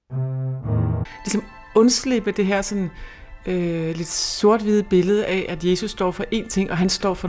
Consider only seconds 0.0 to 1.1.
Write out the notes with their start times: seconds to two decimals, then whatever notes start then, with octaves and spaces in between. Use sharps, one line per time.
0.12 C3
0.62 E2 A2 D#3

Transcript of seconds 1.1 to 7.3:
ligesom undslippe det her sådan øh, lidt sort-hvide billede af, at Jesus står for én ting, og han står for